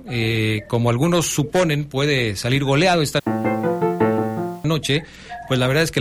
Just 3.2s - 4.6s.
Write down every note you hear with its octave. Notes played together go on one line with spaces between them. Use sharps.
A2
A2 C5
F3 B4
F3 A4
A2 A4
A2
F3